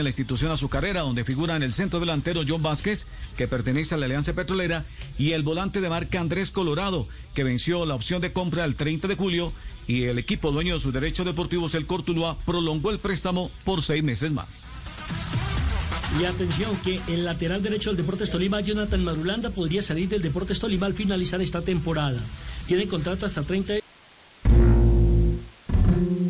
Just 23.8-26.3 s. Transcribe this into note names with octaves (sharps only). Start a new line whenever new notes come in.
A1 A#2
D1 F#2
F3 F#3